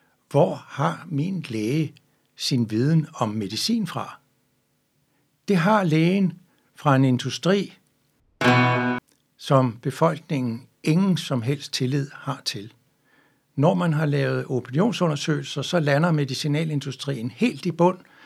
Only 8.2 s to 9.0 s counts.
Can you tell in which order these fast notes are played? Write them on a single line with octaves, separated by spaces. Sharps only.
E3 B2 B3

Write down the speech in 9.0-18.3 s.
som befolkningen ingen som helst tillid har til. Når man har lavet opinionsundersøgelser, så lander medicinalindustrien helt i bund